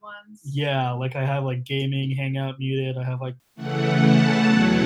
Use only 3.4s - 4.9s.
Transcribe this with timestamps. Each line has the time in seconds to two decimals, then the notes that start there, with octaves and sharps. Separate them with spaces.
3.55 C#3 E3 A3 F#5
4.01 A5
4.45 E2 B2 F#3 B3 E4 F#5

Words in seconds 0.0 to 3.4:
ones. yeah, like I have like gaming hangout muted. I have like